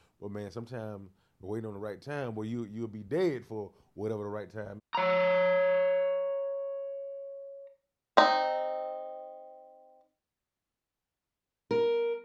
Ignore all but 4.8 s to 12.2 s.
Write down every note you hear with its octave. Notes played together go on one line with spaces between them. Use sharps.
C#5 A#5
C4 D#4
A#4